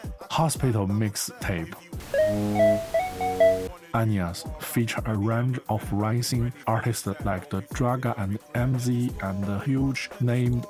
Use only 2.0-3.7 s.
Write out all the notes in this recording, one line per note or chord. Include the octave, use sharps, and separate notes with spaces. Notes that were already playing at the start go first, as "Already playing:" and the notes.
F#2 C#5
G#2 D#5
F#5
E5
E5
F#2 F#5
F#5
E5